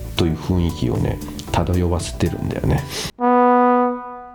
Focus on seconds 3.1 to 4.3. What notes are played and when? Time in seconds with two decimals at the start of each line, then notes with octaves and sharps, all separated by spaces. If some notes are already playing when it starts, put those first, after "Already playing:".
3.21 B3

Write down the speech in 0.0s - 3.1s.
という雰囲気をね漂わせてるんだよね。